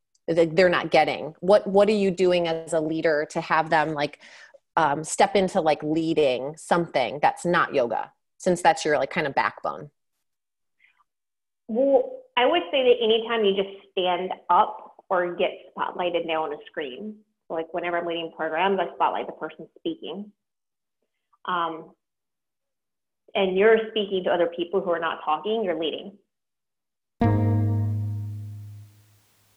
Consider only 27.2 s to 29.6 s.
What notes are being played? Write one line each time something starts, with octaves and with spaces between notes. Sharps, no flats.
G#2 A#3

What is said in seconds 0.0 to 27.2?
they're not getting. What what are you doing as a leader to have them like um, step into like leading something that's not yoga since that's your like kind of backbone? Well i would say that anytime you just stand up or get spotlighted now on a screen so like whenever i'm leading programs i spotlight the person speaking um, and you're speaking to other people who are not talking you're leading